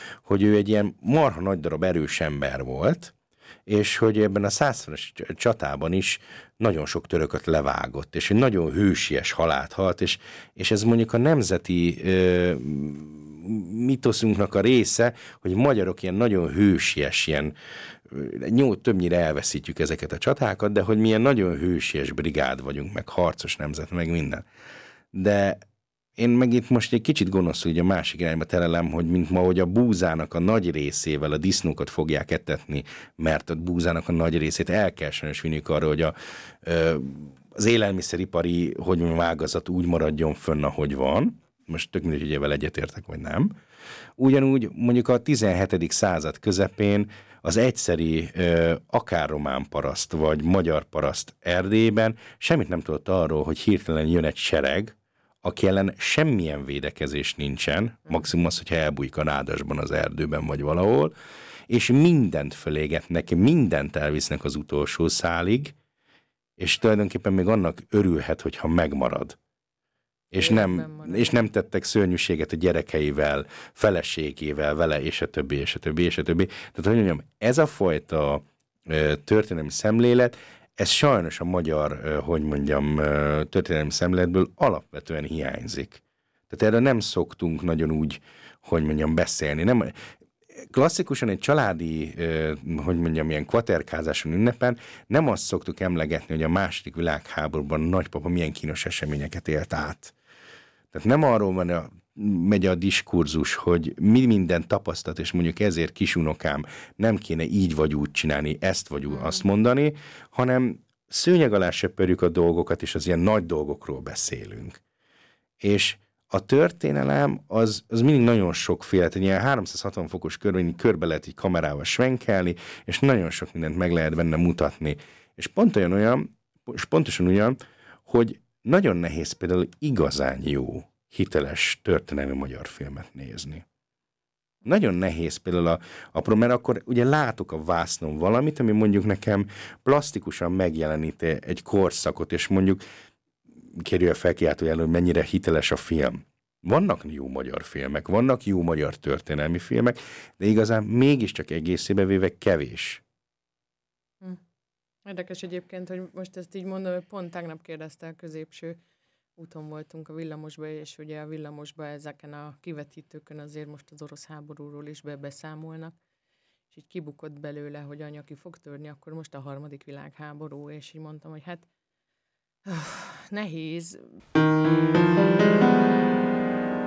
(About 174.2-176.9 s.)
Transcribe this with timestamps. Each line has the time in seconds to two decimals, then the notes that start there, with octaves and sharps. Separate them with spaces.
174.35 D#3
174.64 E3
174.95 F3
175.17 G3
175.39 G#3
175.61 B3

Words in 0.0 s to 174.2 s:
hogy ő egy ilyen marha nagy darab erős ember volt, és hogy ebben a százszeres csatában is nagyon sok törököt levágott, és egy nagyon hősies halált halt, és, és ez mondjuk a nemzeti ö, mitoszunknak a része, hogy magyarok ilyen nagyon hősies, ilyen nyó, többnyire elveszítjük ezeket a csatákat, de hogy milyen nagyon hősies brigád vagyunk, meg harcos nemzet, meg minden. De én meg itt most egy kicsit gonoszul ugye a másik irányba terelem, hogy mint ma, hogy a búzának a nagy részével a disznókat fogják etetni, mert a búzának a nagy részét el kell sajnos vinniük arra, hogy a, az élelmiszeripari, hogy mondjam, ágazat úgy maradjon fönn, ahogy van. Most tök mindegy, hogy egyetértek, vagy nem. Ugyanúgy mondjuk a 17. század közepén az egyszeri akár román paraszt, vagy magyar paraszt Erdélyben semmit nem tudott arról, hogy hirtelen jön egy sereg, aki ellen semmilyen védekezés nincsen, maximum az, hogyha elbújik a nádasban az erdőben vagy valahol, és mindent fölégetnek, mindent elvisznek az utolsó szálig, és tulajdonképpen még annak örülhet, hogyha megmarad. És nem, és nem tettek szörnyűséget a gyerekeivel, feleségével, vele, és a többi, és a többi, és a többi. Tehát, hogy mondjam, ez a fajta történelmi szemlélet, ez sajnos a magyar, hogy mondjam, történelmi szemléletből alapvetően hiányzik. Tehát erre nem szoktunk nagyon úgy, hogy mondjam, beszélni. Nem, klasszikusan egy családi, hogy mondjam, ilyen kvaterkázáson ünnepen nem azt szoktuk emlegetni, hogy a második világháborúban a nagypapa milyen kínos eseményeket élt át. Tehát nem arról van a, megy a diskurzus, hogy mi minden tapasztalat, és mondjuk ezért kisunokám nem kéne így vagy úgy csinálni, ezt vagy úgy azt mondani, hanem szőnyeg alá söpörjük a dolgokat, és az ilyen nagy dolgokról beszélünk. És a történelem az, az mindig nagyon sokféle, egy ilyen 360 fokos körben körbe lehet egy kamerával svenkelni, és nagyon sok mindent meg lehet benne mutatni. És pont olyan olyan, és pontosan olyan, hogy nagyon nehéz például igazán jó, hiteles történelmi magyar filmet nézni. Nagyon nehéz például a, a mert akkor ugye látok a vásznon valamit, ami mondjuk nekem plastikusan megjelenít egy korszakot, és mondjuk kérjük a felkiáltójel, hogy mennyire hiteles a film. Vannak jó magyar filmek, vannak jó magyar történelmi filmek, de igazán mégiscsak egészébe véve kevés. Hm. Érdekes egyébként, hogy most ezt így mondom, hogy pont tegnap kérdezte a középső úton voltunk a villamosba, és ugye a villamosba ezeken a kivetítőkön azért most az orosz háborúról is beszámolnak, és így kibukott belőle, hogy anya ki fog törni, akkor most a harmadik világháború, és így mondtam, hogy hát nehéz,